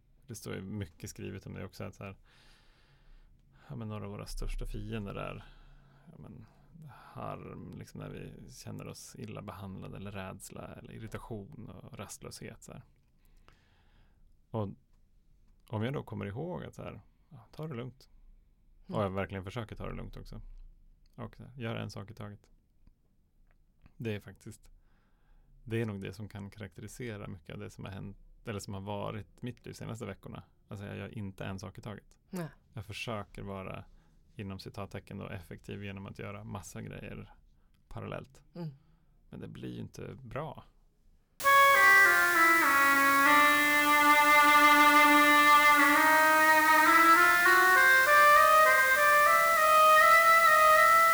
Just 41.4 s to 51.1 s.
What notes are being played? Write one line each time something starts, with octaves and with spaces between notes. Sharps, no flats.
C#5
G4
F4
E4
C#4
C#4
D4
D4
C#4
D4
D#4
E4
F4
F#4
C5
D5
D#5
C5
D5
E5
D#5
E5
D#5
E5